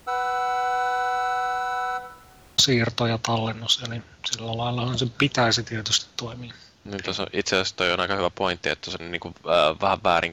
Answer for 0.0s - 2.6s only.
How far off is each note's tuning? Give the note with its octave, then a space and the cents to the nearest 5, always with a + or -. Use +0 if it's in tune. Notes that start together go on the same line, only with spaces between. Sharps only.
B4 +0 F#5 +20 E6 +0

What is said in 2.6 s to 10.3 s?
siirto ja tallennus. Eli sillä lailla se pitäisi tietysti toimia. Niin, tuossa itse asiassa toi on aika hyvä pointti, että se niin kuin, äh, vähän väärin